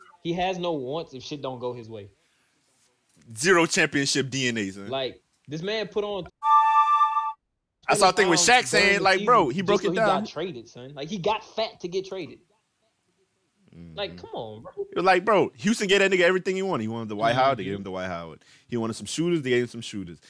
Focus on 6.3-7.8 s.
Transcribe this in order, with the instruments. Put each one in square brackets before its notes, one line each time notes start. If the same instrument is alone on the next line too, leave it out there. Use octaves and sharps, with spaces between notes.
[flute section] A5 D6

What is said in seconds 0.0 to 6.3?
he has no wants if shit don't go his way. Zero championship DNA, son. Like this man put on.